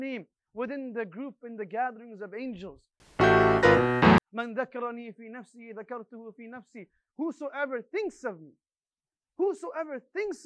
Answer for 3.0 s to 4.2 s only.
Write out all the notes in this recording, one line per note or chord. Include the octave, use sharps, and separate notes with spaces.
A1 A3 F#4 G4 E5 G6
G#1 F4 A#4 B4 A#6
B2
E2 A2 E3 F#3 A3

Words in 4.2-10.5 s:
Man dhakarani fi nafsi dhakartuhu fi nafsi. Whosoever thinks of me, whosoever thinks